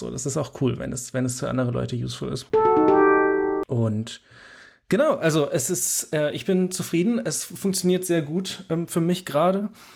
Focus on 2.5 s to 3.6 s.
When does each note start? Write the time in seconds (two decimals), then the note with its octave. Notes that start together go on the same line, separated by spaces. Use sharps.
2.53 A4
2.65 F#4
2.77 D#4
2.88 G4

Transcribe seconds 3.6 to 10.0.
Und Genau, also es ist, äh, ich bin zufrieden. Es funktioniert sehr gut ähm, für mich gerade.